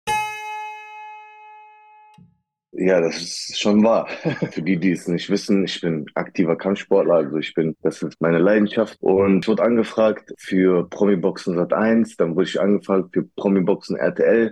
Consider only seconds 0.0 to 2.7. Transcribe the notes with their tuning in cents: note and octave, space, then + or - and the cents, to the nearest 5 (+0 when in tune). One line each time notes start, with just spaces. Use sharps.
G#4 +45